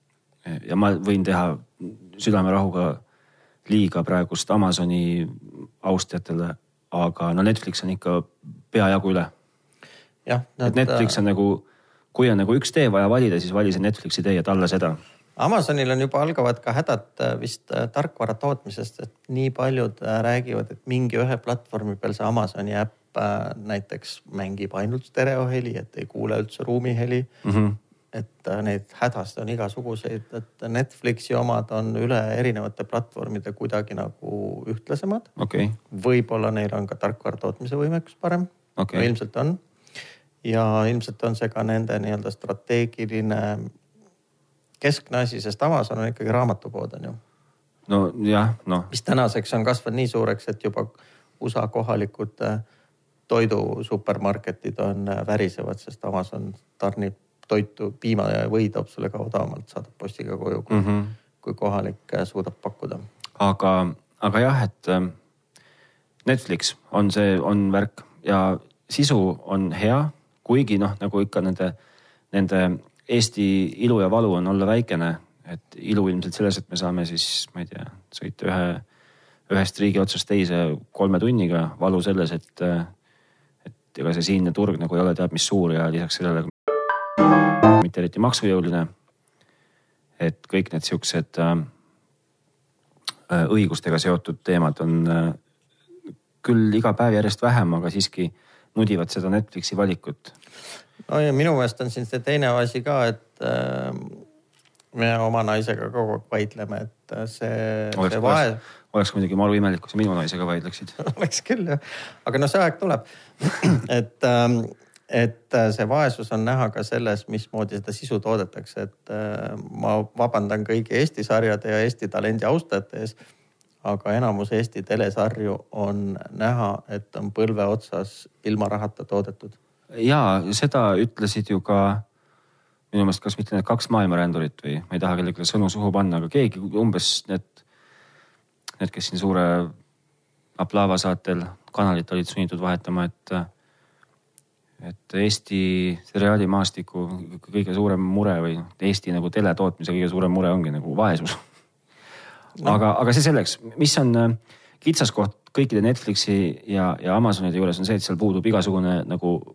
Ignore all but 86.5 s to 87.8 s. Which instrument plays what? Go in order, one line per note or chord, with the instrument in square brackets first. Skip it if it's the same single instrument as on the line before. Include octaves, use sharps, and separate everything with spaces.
[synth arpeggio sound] A4 [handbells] D5
[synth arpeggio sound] B5 G6
[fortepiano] D#3 E3 G3
[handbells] C#5 F5 C#6
[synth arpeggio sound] A2 A3 [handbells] E4 A5 [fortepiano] C5 D#5 G5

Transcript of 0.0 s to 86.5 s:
ja ma võin teha südamerahuga liiga praegust Amazoni austajatele aga no Netflix on ikka peajagu üle. jah. et Netflix on nagu, kui on nagu üks tee vaja valida, siis vali see Netflixi tee ja talla seda. Amazonil on juba algavad ka hädad äh, vist äh, tarkvara tootmisest, et nii paljud äh, räägivad, et mingi ühe platvormi peal see Amazoni äpp näiteks mängib ainult stereoheli, et ei kuule üldse ruumiheli mm. -hmm et äh, neid hädasid on igasuguseid, et Netflixi omad on üle erinevate platvormide kuidagi nagu ühtlasemad okei okay., võib-olla neil on ka tarkvara tootmise võimekus parem okei no, ilmselt on. ja ilmselt on see ka nende nii-öelda strateegiline keskne asi, sest Amazon on ikkagi raamatupood on ju. nojah, noh, mis tänaseks on kasvanud nii suureks, et juba USA kohalikud äh, toidusupermarketid on äh, värisevad, sest Amazon tarnib toitu, piima ja või toob sulle ka odavamalt, saadab postiga koju, kui mm, -hmm. kui kohalik äh, suudab pakkuda. aga, aga jah, et ähm, Netflix on see, on värk ja sisu on hea, kuigi noh, nagu ikka nende, nende Eesti ilu ja valu on olla väikene. et ilu ilmselt selles, et me saame siis, ma ei tea, sõita ühe, ühest riigi otsast teise kolme tunniga. valu selles, et, et ega see siinne turg nagu ei ole teab mis suur ja lisaks sellele ka